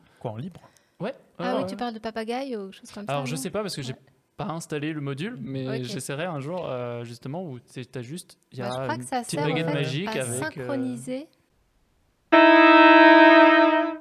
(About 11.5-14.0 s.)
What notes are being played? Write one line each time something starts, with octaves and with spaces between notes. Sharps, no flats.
D#4 E4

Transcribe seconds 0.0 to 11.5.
Quoi, en libre? Ouais. Ah oui, tu parles de papagaille ou chose comme ça Alors je sais pas parce que j'ai. Pas installé le module, mais j'essaierai un jour euh, justement où tu as juste il y Bah, a je crois une que ça petite sert en baguette fait, magique à avec euh, synchroniser